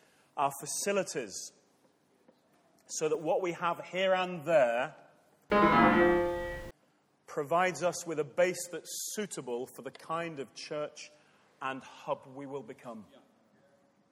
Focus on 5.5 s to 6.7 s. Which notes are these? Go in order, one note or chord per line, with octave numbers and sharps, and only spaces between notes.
G#3
E3
A#2
G#2
F3